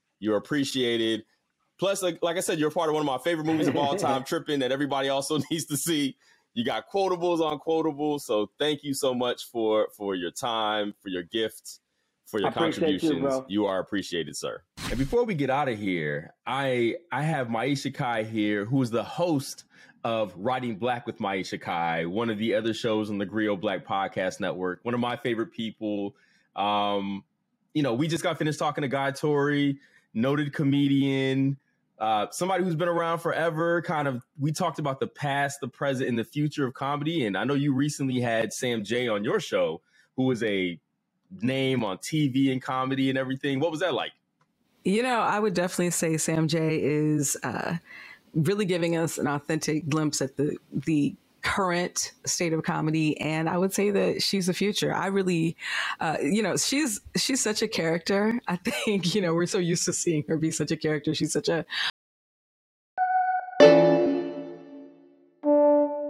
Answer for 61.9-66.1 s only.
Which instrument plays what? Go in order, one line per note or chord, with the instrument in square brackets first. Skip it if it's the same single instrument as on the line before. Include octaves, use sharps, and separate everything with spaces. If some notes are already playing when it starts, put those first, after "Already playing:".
[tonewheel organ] F#5
[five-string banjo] E3 A4 D5 [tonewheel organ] C#4 F4
[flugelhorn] D4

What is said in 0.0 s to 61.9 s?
you're appreciated. Plus, like, like I said, you're part of one of my favorite movies of all time, Tripping, that everybody also needs to see. You got quotables on quotables. So thank you so much for for your time, for your gifts, for your contributions. You, you are appreciated, sir. And before we get out of here, I I have Maiysha Kai here, who is the host of Writing Black with Maiysha Kai, one of the other shows on the Grio Black Podcast Network. One of my favorite people. Um, you know, we just got finished talking to Guy Torry, noted comedian, uh, somebody who's been around forever. Kind of, we talked about the past, the present, and the future of comedy. And I know you recently had Sam Jay on your show, who was a name on TV and comedy and everything. What was that like? You know, I would definitely say Sam Jay is uh, really giving us an authentic glimpse at the the current state of comedy and i would say that she's the future i really uh, you know she's she's such a character i think you know we're so used to seeing her be such a character she's such a